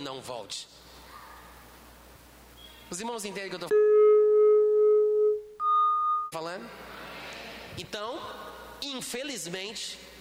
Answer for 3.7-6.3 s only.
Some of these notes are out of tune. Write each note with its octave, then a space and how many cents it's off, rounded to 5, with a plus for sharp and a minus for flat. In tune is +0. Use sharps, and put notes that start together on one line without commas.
G#4 +35
D#6 -25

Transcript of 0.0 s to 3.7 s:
não volte. Os irmãos entendem o que eu estou